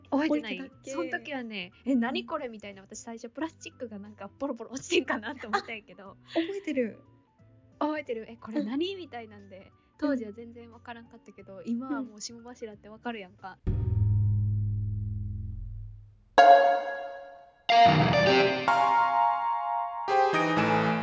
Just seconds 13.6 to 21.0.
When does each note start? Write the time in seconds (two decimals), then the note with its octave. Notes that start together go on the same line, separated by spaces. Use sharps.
13.67 E1 G#2
16.38 C#5 F5
17.70 A#4 F5
17.86 F#2 D#3
17.99 B1 E2
18.14 D5
18.27 C4 G4
18.68 F5 G#5 A#5 C6 C#6 F6
20.08 G4 G#4 C5 G5
20.33 E3 D#4 D#6 A#6 D7
20.56 A1 E3 A3 G#5 E7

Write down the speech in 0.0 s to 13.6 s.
覚えてない？その時はねえ何これみたいな。私最初プラスチックがなんかポロポロ落ちてんかなと思ったんやけど。覚えてる。覚えてる。えこれ何みたいなんで。当時は全然わからんかったけど、今はもう霜柱ってわかるやんか。